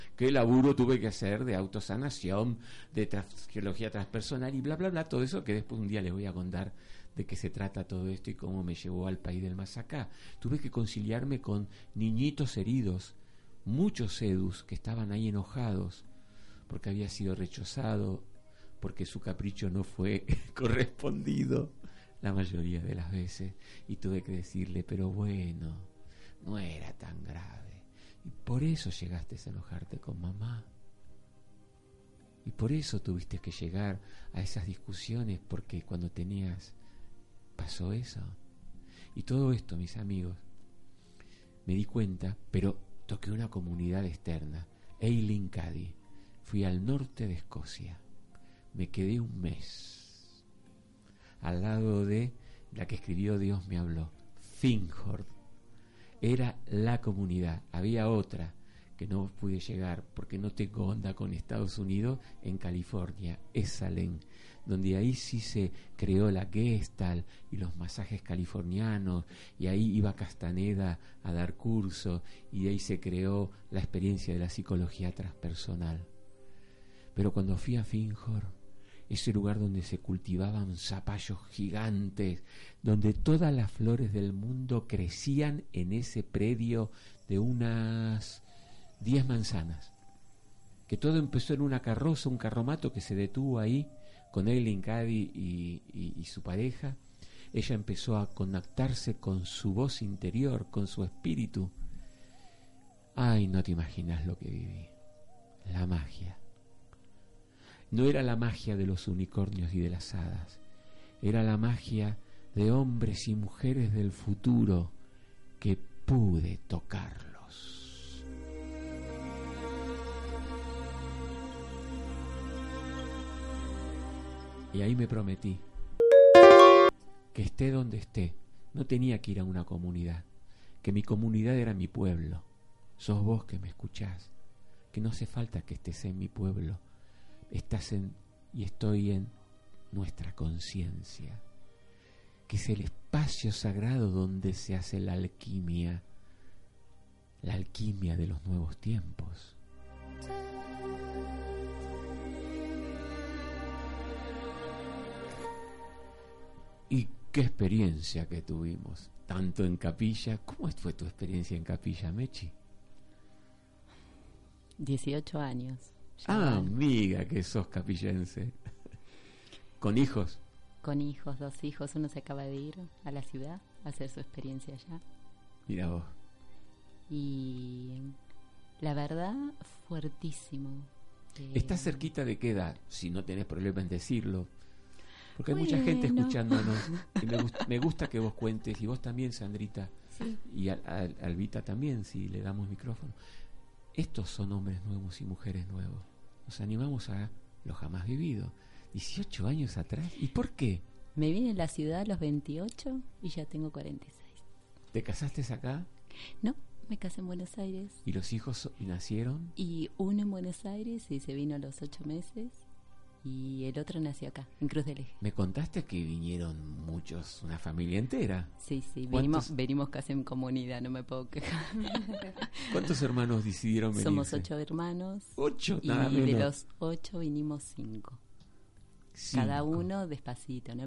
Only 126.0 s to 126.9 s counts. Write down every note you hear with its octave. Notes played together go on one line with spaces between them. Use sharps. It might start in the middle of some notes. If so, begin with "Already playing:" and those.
Already playing: A#4
C#5
F4 C#5
G4
F4
C#6